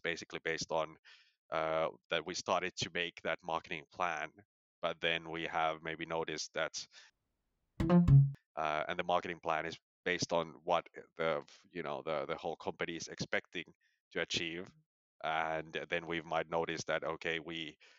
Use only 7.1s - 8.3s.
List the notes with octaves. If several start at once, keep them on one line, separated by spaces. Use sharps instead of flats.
E3
F3
C#3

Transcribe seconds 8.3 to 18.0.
uh, and the marketing plan is based on what the you know the the whole company is expecting to achieve and then we might notice that okay we